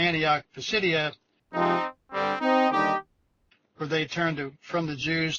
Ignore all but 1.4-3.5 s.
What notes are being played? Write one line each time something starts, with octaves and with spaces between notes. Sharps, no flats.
F2 C3 F3 G#3 C4 D#4
G2 D3 G3 C4
C4 D#4
D#2 D3 G3 D#4 G4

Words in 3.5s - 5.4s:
where they turned to, from the Jews